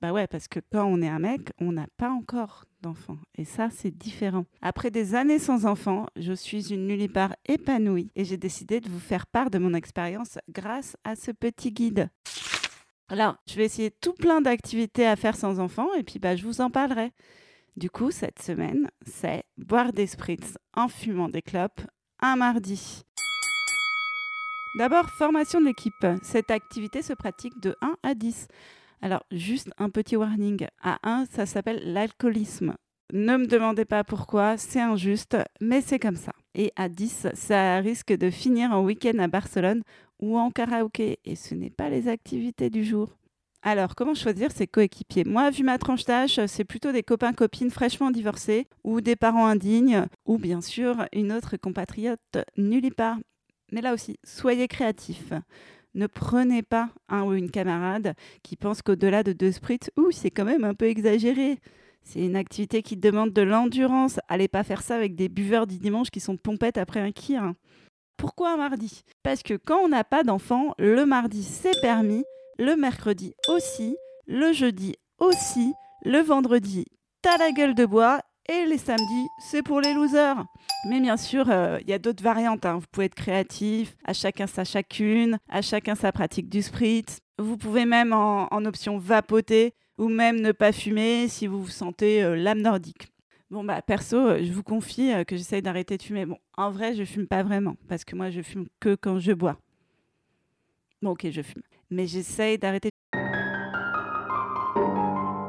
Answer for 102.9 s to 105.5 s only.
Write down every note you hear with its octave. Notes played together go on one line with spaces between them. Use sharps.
C2 C3 G3 A#6
A#6
G#6
G6
F6
D#6
D#6
C6
D6
C6
G2 D3 G#3 A#5
G#5
C6